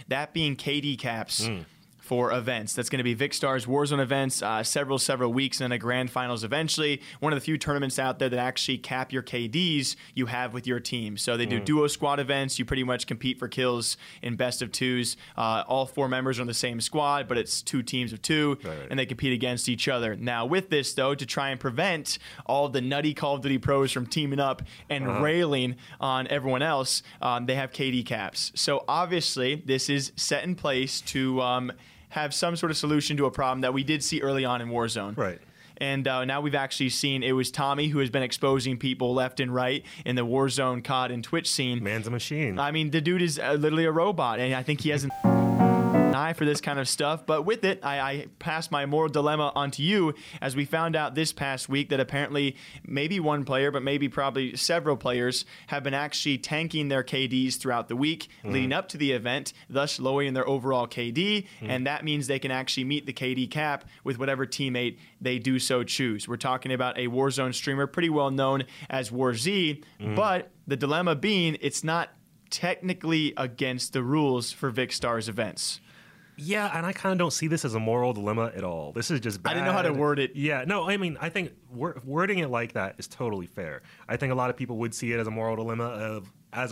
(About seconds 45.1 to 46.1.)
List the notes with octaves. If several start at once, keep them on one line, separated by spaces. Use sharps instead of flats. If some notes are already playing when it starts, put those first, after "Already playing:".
Already playing: G5
A#2 F#3 C#4
B2 F#3 A#3 F#5
D3 F#3 B3 D4 E5